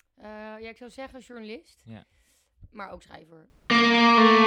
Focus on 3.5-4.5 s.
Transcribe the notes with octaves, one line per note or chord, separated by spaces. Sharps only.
A#3
A3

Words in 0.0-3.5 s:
Eh, ja, ik zou zeggen journalist. Ja. Maar ook schrijver.